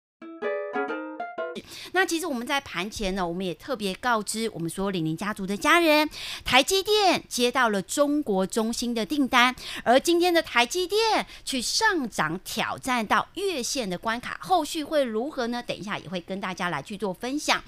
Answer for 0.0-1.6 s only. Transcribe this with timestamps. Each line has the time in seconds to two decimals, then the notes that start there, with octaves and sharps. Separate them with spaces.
0.22 E4
0.42 G#4 B4 D5
0.73 C#4 G#4 F#5 B5
0.88 D#4 A#4 C5 A5
1.20 F5
1.38 F4 B4 E5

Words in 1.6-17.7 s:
嗯、那其实我们在盘前呢，我们也特别告知我们所有李宁家族的家人，台积电接到了中国中心的订单，而今天的台积电去上涨挑战到月线的关卡，后续会如何呢？等一下也会跟大家来去做分享。